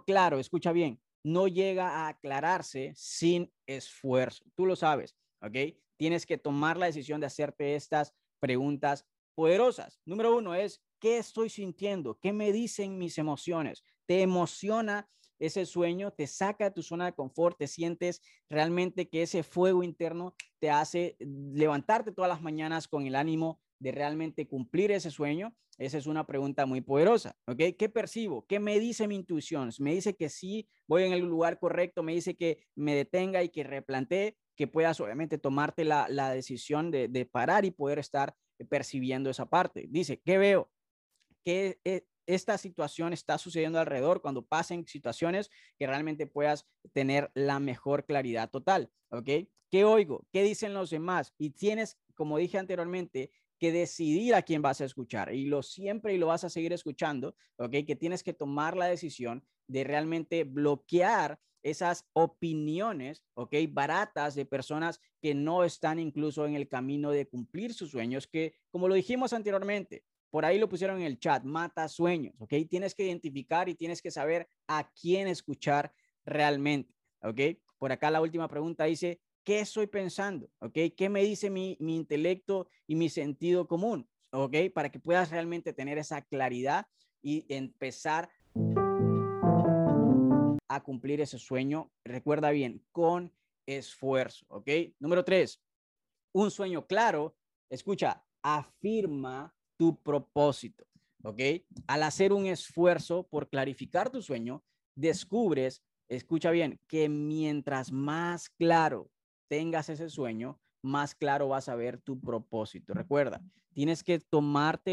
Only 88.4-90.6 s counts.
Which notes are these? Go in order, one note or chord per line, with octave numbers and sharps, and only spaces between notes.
A2 E3
G3 G4
A2 E3
A2 E3 F3 F4
E3 E4
A#2 D3 D4
A3
A#3
C3 C4
A#2 D3 D4